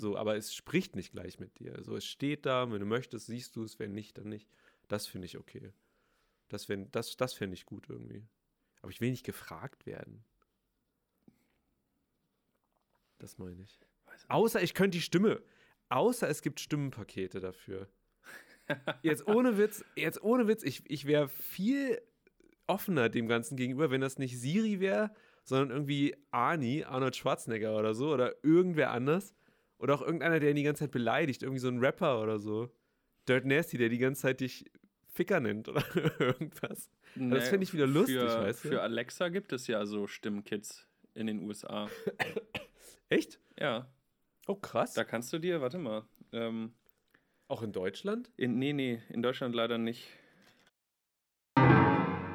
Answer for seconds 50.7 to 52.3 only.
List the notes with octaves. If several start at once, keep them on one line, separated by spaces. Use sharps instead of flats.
C3
E2
A2
F#2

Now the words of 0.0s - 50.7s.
So, aber es spricht nicht gleich mit dir. Also es steht da, wenn du möchtest, siehst du es, wenn nicht, dann nicht. Das finde ich okay. Das, das, das fände ich gut irgendwie. Aber ich will nicht gefragt werden. Das meine ich. Außer ich könnte die Stimme. Außer es gibt Stimmenpakete dafür. Jetzt ohne Witz, jetzt ohne Witz, ich, ich wäre viel offener dem Ganzen gegenüber, wenn das nicht Siri wäre, sondern irgendwie Arnie, Arnold Schwarzenegger oder so, oder irgendwer anders. Oder auch irgendeiner, der ihn die ganze Zeit beleidigt, irgendwie so ein Rapper oder so. Dirt Nasty, der die ganze Zeit dich Ficker nennt oder irgendwas. Nee, das finde ich wieder lustig, für, weißt du? Für Alexa gibt es ja so Stimmkits in den USA. Echt? Ja. Oh, krass. Da kannst du dir, warte mal. Ähm, Auch in Deutschland? In, nee, nee, in Deutschland leider nicht.